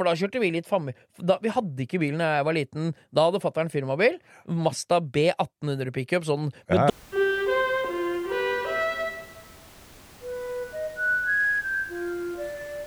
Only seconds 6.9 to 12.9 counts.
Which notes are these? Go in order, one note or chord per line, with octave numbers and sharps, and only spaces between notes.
G4
C5
F4
G4 B4
E5
B4
D#5
F#6
G#6
G6
F4
D5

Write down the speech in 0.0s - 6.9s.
For da kjørte vi litt fami... Da, vi hadde ikke bilen da jeg var liten. Da hadde fatter'n firmabil. Mazda B1800 pickup, sånn med Ja, ja.